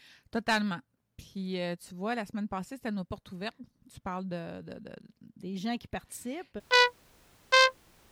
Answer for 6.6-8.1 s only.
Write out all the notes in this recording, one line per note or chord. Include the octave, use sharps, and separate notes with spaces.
B4
C5